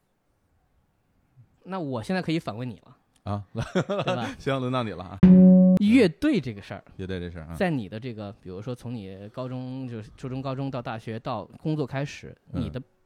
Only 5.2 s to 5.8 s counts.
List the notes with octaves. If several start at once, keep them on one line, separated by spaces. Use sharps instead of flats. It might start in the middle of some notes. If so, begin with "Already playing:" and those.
F#3